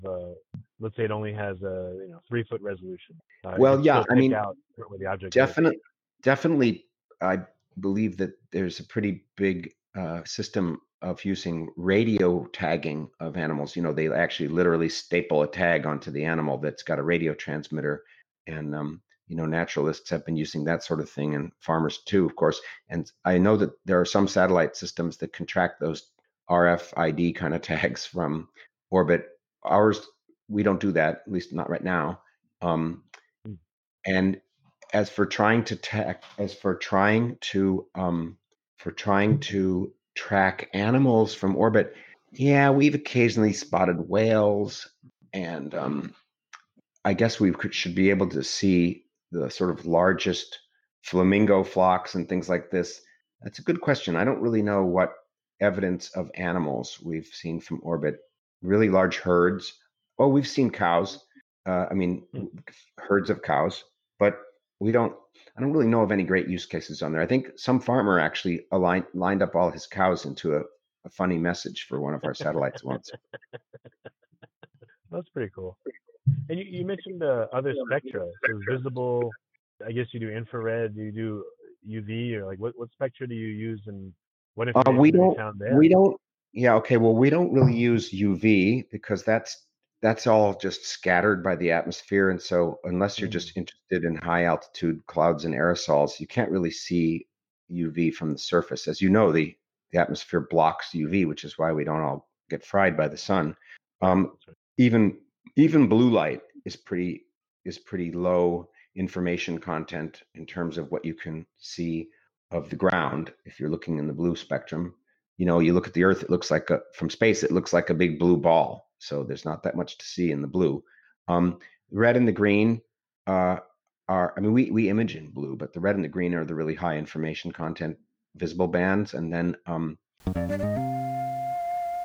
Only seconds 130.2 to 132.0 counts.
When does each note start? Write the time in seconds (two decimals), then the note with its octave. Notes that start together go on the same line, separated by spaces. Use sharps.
130.27 F#2
130.35 F2 D5
130.49 G2 D5
130.59 D5
130.63 G#2 D#5
130.76 C3 F5